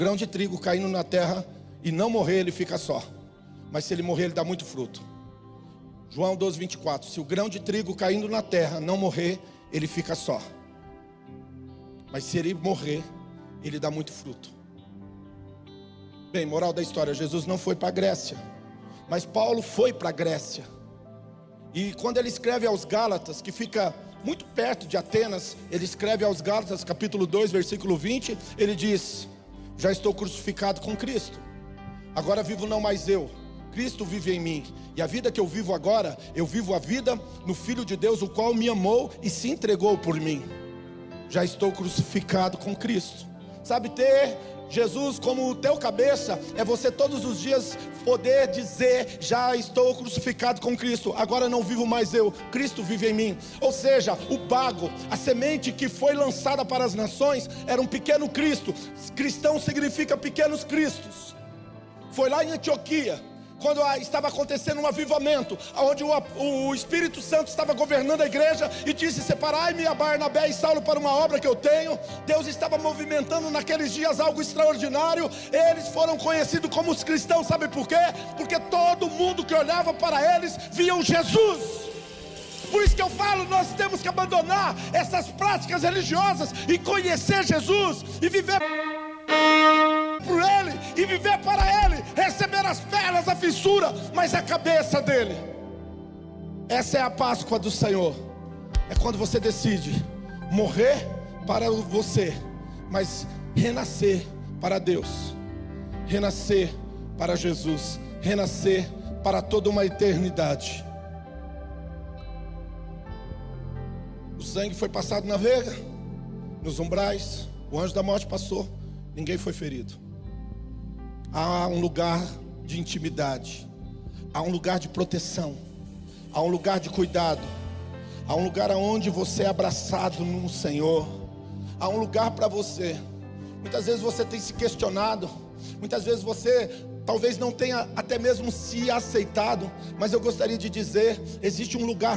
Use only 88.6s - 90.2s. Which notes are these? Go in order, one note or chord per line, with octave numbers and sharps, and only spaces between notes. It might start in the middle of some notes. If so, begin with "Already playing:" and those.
Already playing: D#4
D#4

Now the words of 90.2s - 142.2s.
por Ele e viver para Ele, receber as pernas, a fissura, mas a cabeça dele. Essa é a Páscoa do Senhor. É quando você decide morrer para você, mas renascer para Deus, renascer para Jesus, renascer para toda uma eternidade. O sangue foi passado na veiga, nos umbrais, o anjo da morte passou, ninguém foi ferido. Há um lugar de intimidade, há um lugar de proteção, há um lugar de cuidado, há um lugar onde você é abraçado no Senhor, há um lugar para você. Muitas vezes você tem se questionado, muitas vezes você talvez não tenha até mesmo se aceitado, mas eu gostaria de dizer: existe um lugar